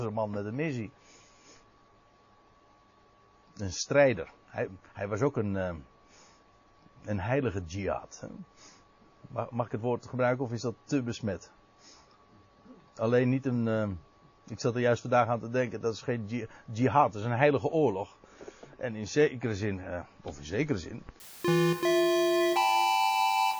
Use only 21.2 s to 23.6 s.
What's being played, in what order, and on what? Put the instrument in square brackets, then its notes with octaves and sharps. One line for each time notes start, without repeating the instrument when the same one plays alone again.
[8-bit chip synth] E3 F4
F4 E5
G5 A5 B5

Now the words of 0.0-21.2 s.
een man met een missie. Een strijder. Hij, hij was ook een, uh, een heilige jihad. Mag, mag, ik het woord gebruiken of is dat te besmet? Alleen niet een. Uh, ik zat er juist vandaag aan te denken, dat is geen jihad, dat is een heilige oorlog. En in zekere zin, uh, of in zekere zin,